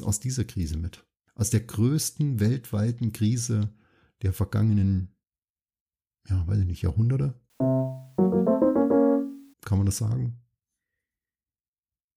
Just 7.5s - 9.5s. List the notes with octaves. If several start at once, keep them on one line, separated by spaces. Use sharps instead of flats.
C3
F#3 A#3
F#3 A#3
A3 C4
C4 D#4
A#3 C#4
A#3 C#4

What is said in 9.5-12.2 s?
kann man das sagen?